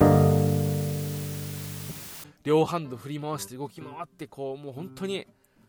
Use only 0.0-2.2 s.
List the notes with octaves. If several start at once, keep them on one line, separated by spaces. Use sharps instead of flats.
G2 D3 A#3 D#5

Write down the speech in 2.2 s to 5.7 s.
両ハンド振り回して動き回ってこう、もう本当に